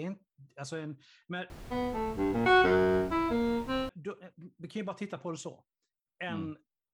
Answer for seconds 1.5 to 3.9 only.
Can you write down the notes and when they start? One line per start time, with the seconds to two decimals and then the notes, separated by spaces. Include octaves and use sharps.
1.71 B3
1.94 A3
2.17 G2
2.34 A#2
2.46 F#4
2.64 F#2
3.11 E4
3.30 A#3
3.68 C4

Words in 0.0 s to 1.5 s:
är inte, alltså en, men